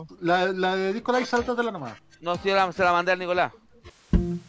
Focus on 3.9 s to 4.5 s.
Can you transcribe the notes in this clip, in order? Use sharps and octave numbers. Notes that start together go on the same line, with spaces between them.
F3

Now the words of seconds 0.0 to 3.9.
la, la de Nicolai, sáltatela nomás. No, sí, la- se la mandé al Nicolás.